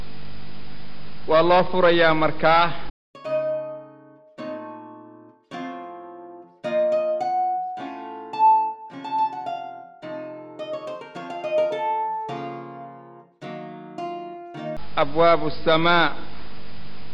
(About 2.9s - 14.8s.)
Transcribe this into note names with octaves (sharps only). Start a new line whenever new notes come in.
C#5
C#3 A3 D#4 D#5
A#2 A3 C4 D#4 C#5
A2 F3 C4 F4 C#5
F3 A#3 F4 D#5
D#5
F#5
A2 A3 C#4 F4
A5
C3 F3 C#4
A5
A5
F#5
F5
C3 F3 A3 D#4
D#5
C#5
C5
A#4
F3 C4 F4 C#5
F5
D#5
A#4
A4
C#3 F3 A#3 C#4 F4
D#3 F#3 A#3
F4
D#3 A#3 D#4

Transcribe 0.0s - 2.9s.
waa loo furayaa markaa